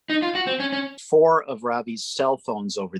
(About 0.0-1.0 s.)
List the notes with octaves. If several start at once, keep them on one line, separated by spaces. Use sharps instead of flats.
D#4
F4
F#4
C4
C#4
C#4